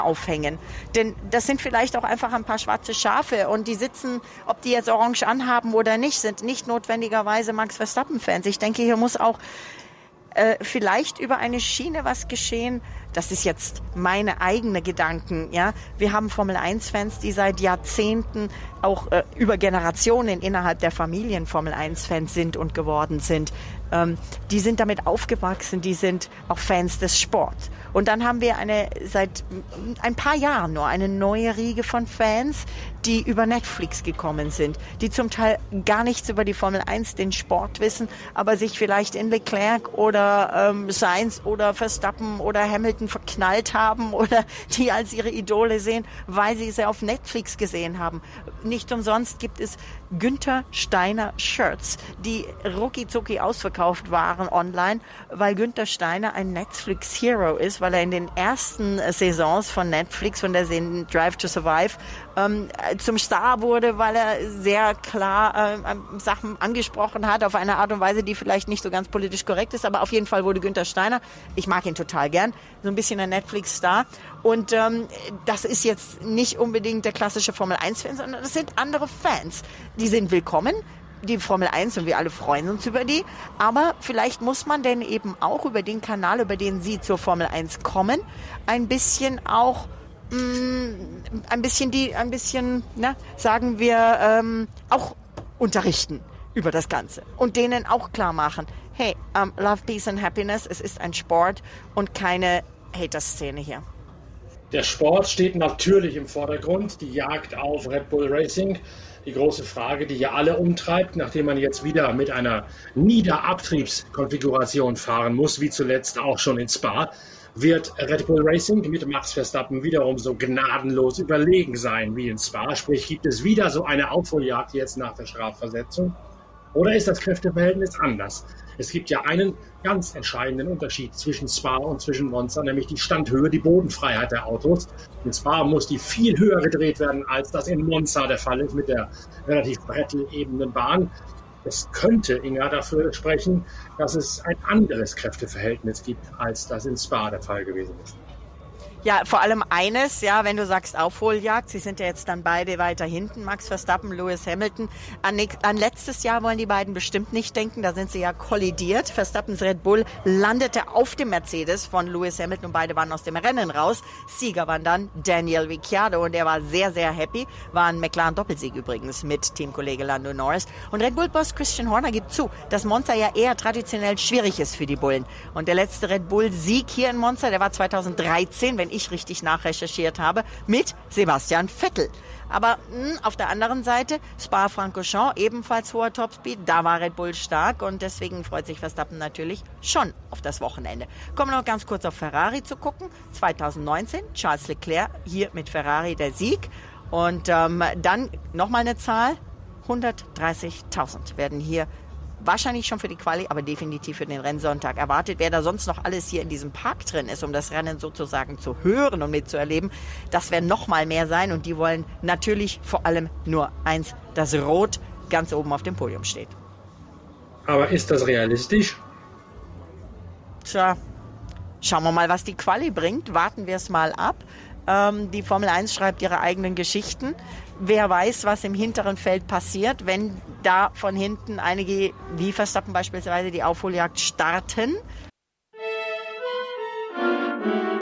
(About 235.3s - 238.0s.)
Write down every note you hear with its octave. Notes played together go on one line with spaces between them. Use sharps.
A4 E5
B4 C6
A4 A#5
A#3 B3 C#4 D4 F4
G#3 A3 E4 F#4 G4